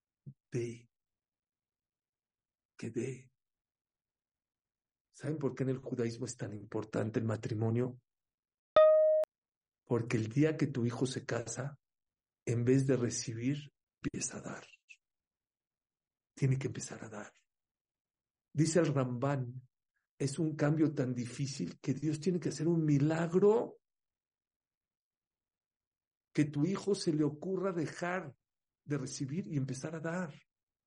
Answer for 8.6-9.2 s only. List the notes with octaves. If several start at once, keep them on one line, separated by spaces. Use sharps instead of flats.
D#5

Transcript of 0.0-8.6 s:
de, que dé. ¿Saben por qué en el judaísmo es tan importante el matrimonio?